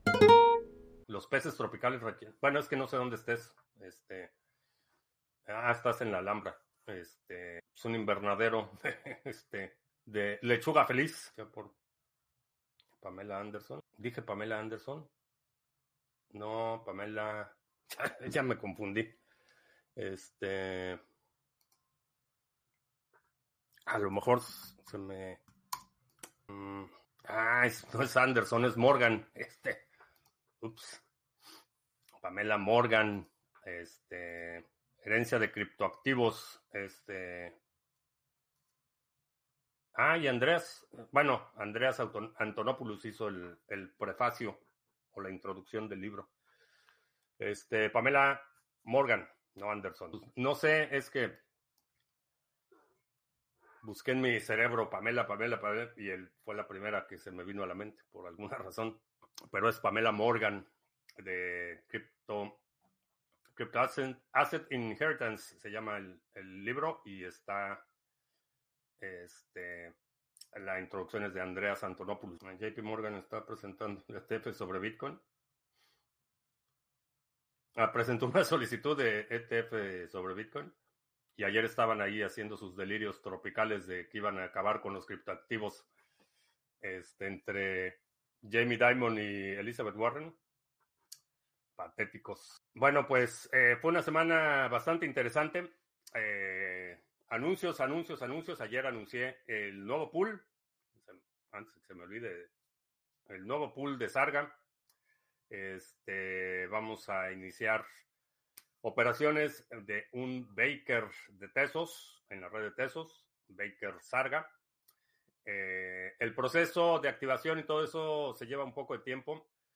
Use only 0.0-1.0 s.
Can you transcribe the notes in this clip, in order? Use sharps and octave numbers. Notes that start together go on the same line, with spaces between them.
F5
B4
G#4
A#4